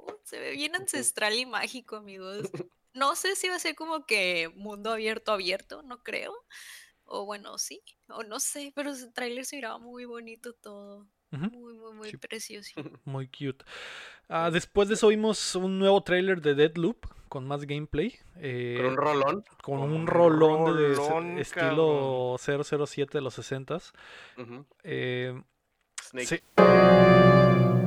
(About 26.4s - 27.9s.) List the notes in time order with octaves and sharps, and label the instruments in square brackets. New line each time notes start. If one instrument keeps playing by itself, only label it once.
[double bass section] B1 C3 F3 [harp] F#3 [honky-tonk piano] G#4 C5 D#5 [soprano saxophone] D5